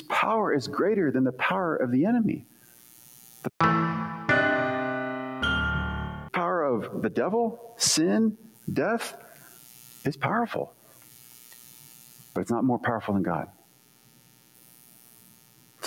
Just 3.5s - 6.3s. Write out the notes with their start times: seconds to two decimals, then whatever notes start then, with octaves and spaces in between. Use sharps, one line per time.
3.61 E3 A3
4.29 C3 D4 D#5 F#6
5.41 D1 F6 G7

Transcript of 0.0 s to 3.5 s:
power is greater than the power of the enemy. The